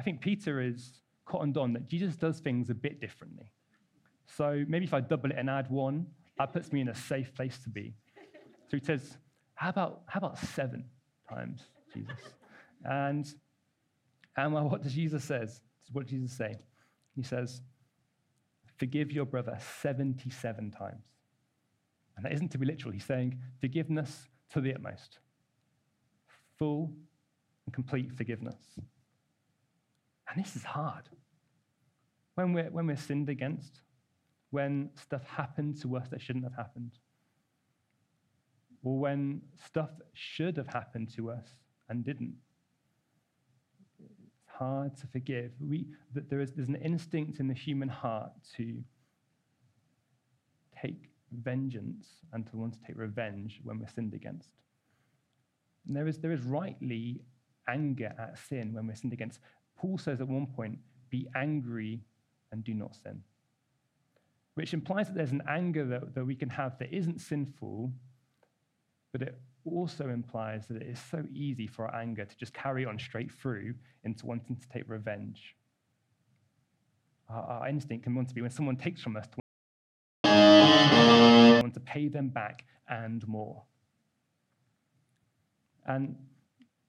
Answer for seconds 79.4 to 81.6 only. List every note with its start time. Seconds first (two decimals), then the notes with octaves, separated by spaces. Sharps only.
80.25 D#4 G#5
80.61 D3
80.93 A#3 D5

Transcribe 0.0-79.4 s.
think Peter is cottoned on that Jesus does things a bit differently. So maybe if I double it and add one, that puts me in a safe place to be. So he says, How about, how about seven times, Jesus? And, and what does Jesus says? what does Jesus say? He says, Forgive your brother 77 times. And that isn't to be literal. He's saying forgiveness to the utmost, full and complete forgiveness. And this is hard. When we're, when we're sinned against, when stuff happened to us that shouldn't have happened, or when stuff should have happened to us and didn't It's hard to forgive. We, that there is, there's an instinct in the human heart to take vengeance and to want to take revenge when we're sinned against. And there is, there is rightly anger at sin when we're sinned against. Paul says at one point, be angry and do not sin. Which implies that there's an anger that, that we can have that isn't sinful, but it also implies that it is so easy for our anger to just carry on straight through into wanting to take revenge. Our, our instinct can want to be when someone takes from us to